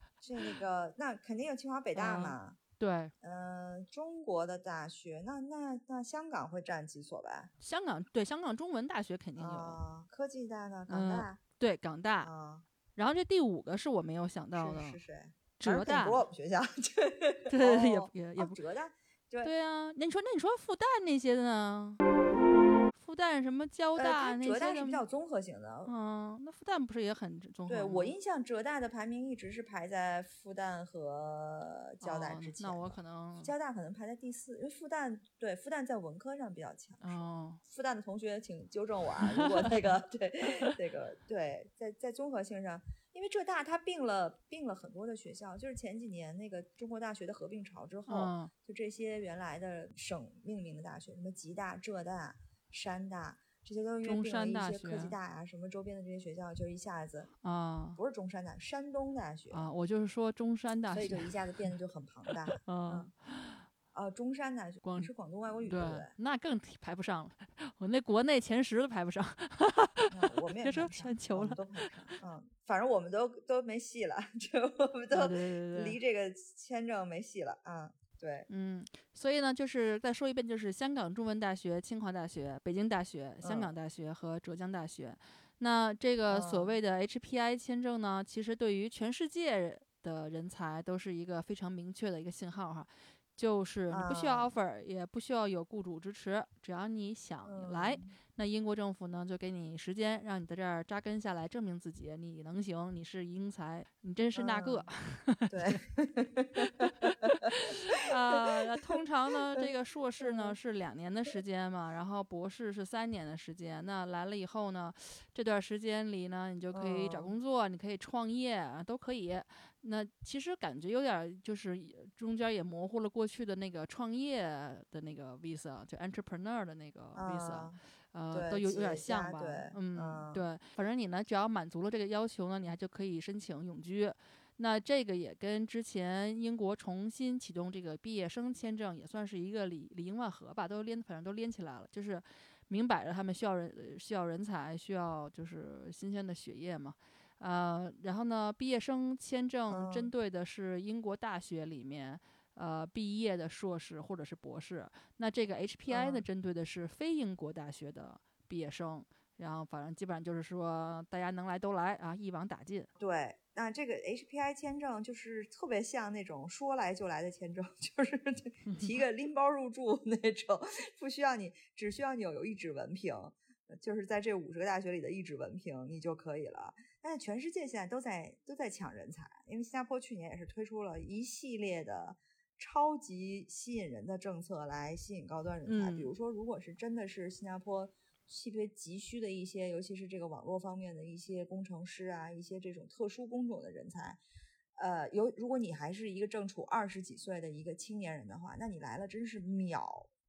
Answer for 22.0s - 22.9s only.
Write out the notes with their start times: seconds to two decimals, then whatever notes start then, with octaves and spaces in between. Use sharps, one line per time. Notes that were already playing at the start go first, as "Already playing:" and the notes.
Already playing: G3 D4 F4 C5
22.36 A3 C4 F4 A#4